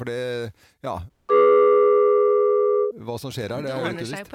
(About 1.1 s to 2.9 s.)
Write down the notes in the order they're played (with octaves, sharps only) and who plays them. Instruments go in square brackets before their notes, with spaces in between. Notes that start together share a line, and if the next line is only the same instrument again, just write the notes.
[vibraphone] G#4 B4 D6